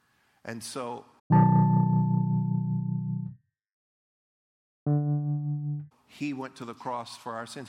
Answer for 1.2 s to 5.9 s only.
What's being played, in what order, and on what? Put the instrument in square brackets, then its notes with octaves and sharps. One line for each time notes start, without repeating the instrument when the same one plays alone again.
[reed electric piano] B2 D#3 F#3 A5
D3